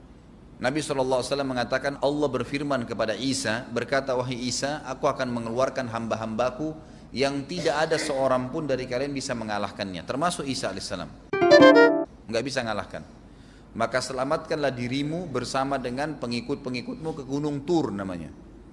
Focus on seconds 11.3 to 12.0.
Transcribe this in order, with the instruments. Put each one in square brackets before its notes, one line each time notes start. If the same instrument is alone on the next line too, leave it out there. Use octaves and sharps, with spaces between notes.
[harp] G4
F4
[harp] E4 [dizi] D5
[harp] D4 [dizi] C5
[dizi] A#4